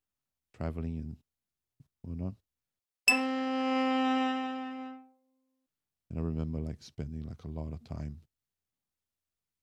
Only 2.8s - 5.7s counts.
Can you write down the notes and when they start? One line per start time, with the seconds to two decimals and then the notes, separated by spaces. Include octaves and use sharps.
3.08 C4 E7